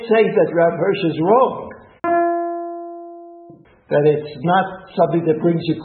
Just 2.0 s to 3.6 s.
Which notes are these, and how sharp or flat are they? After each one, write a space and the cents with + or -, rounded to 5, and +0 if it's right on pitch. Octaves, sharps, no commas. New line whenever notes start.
F4 -35